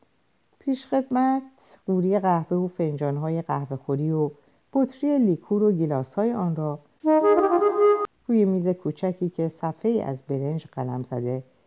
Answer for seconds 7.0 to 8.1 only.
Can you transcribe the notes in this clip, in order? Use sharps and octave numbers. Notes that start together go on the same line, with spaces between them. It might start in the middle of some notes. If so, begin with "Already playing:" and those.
D#4
G#4
F4
G4
F4
G#4
G#4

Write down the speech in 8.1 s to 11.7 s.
روی میز کوچکی که صفحه از برنج قلم زده